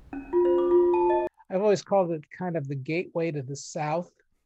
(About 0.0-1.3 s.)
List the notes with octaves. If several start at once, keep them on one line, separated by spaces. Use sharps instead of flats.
C#4
F4
C5
D6
F4
A5
D#5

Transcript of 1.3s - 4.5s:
I've always called it kind of the gateway to the South,